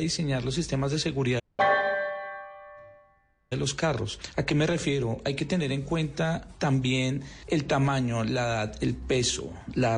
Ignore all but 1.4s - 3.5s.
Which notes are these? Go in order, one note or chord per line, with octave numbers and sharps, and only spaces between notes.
D5 G5 C#6 G6 A6 B6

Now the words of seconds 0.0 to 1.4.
diseñar los sistemas de seguridad